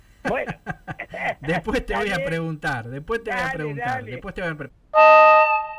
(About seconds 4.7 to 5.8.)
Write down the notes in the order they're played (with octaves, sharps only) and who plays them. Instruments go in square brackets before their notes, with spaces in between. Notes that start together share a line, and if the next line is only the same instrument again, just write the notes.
[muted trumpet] D#5 [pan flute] A5